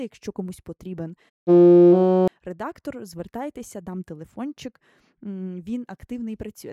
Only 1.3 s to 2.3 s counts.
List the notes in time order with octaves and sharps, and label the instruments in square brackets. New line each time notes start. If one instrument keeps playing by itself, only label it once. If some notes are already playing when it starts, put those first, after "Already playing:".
[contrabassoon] F3
F#3